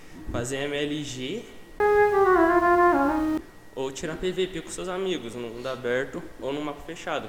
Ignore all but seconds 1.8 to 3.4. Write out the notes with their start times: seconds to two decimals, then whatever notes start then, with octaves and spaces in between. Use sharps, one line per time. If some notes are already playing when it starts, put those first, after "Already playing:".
Already playing: G#4
2.13 G4
2.26 F#4
2.38 E4
2.49 F4
2.61 F4
2.77 F4
2.93 C#4
3.09 D#4